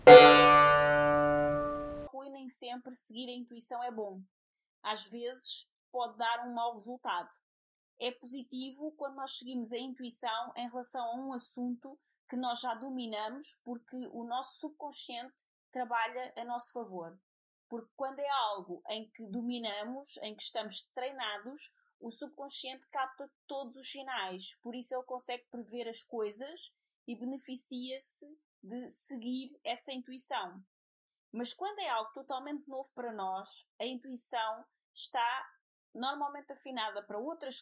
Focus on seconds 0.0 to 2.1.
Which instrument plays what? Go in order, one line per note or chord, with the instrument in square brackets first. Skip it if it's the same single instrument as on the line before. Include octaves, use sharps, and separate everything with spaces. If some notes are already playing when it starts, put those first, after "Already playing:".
[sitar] D3 [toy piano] B4 F#5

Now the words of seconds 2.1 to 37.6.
Rui, nem sempre seguir a intuição é bom. Às vezes pode dar um mau resultado. É positivo quando nós seguimos a intuição em relação a um assunto que nós já dominamos, porque o nosso subconsciente trabalha a nosso favor. Porque quando é algo em que dominamos, em que estamos treinados, o subconsciente capta todos os sinais, por isso ele consegue prever as coisas e beneficia-se de seguir essa intuição. Mas quando é algo totalmente novo para nós, a intuição está normalmente afinada para outras